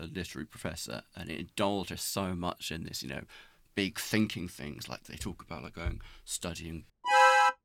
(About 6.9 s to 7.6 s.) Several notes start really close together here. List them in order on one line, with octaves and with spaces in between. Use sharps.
B5 G#5 C5 E6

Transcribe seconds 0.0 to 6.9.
literary professor, and it indulges so much in this you know big thinking things like they talk about like going studying